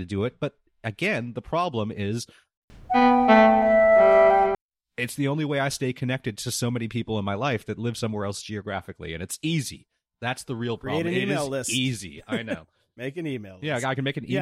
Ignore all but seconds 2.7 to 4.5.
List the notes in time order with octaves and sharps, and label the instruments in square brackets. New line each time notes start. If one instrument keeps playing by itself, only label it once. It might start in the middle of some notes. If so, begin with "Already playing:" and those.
[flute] F#5
[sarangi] B3 [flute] G5
[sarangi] A3
[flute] E5
[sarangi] G3
[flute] G5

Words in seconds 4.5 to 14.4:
it's the only way I stay connected to so many people in my life that live somewhere else geographically. And it's easy. That's the real problem. Create an It email is list. easy. I know. Make an email. List. Yeah. I can make an Yeah.